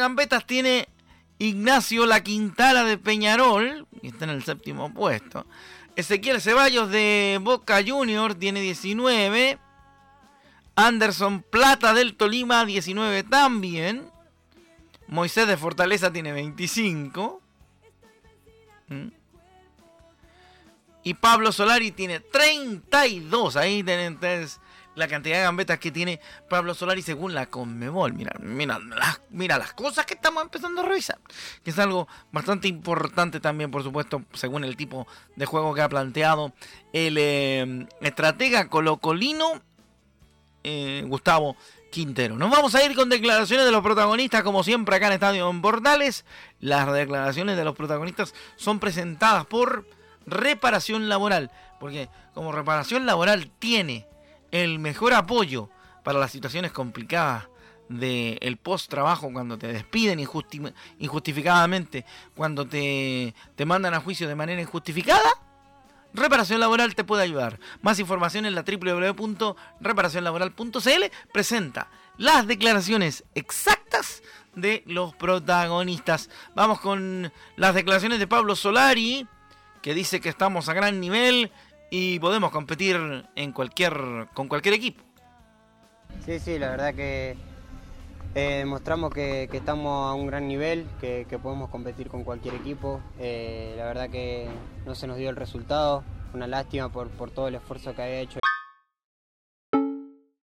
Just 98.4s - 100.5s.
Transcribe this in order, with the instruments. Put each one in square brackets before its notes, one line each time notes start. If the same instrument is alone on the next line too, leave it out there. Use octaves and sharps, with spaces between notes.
[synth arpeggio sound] C#6 D#6 G6 A6
C#4 A4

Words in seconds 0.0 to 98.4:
gambetas tiene Ignacio La Quintana de Peñarol, que está en el séptimo puesto. Ezequiel Ceballos de Boca Junior tiene 19. Anderson Plata del Tolima 19 también. Moisés de Fortaleza tiene 25. ¿Mm? Y Pablo Solari tiene 32. Ahí tienen la cantidad de gambetas que tiene Pablo Solari según la Conmebol. Mira, mira, las, mira las cosas que estamos empezando a revisar. Que es algo bastante importante también, por supuesto, según el tipo de juego que ha planteado el eh, estratega colocolino eh, Gustavo Quintero. Nos vamos a ir con declaraciones de los protagonistas, como siempre acá en Estadio en. Las declaraciones de los protagonistas son presentadas por reparación laboral, porque como reparación laboral tiene el mejor apoyo para las situaciones complicadas del post trabajo cuando te despiden injustificadamente, cuando te, te mandan a juicio de manera injustificada, Reparación Laboral te puede ayudar. Más información en la www.reparacionlaboral.cl presenta las declaraciones exactas de los protagonistas. Vamos con las declaraciones de Pablo Solari, que dice que estamos a gran nivel y podemos competir en cualquier, con cualquier equipo. Sí, sí, la verdad que eh, demostramos que, estamos a un gran nivel, que, podemos competir con cualquier equipo. Eh, la verdad que no se nos dio el resultado, una lástima por, todo el esfuerzo que había hecho